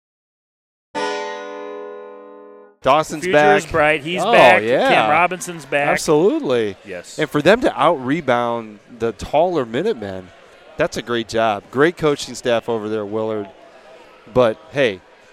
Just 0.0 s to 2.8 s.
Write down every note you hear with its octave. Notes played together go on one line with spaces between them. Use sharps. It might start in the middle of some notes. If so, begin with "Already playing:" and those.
G#3 B3 D4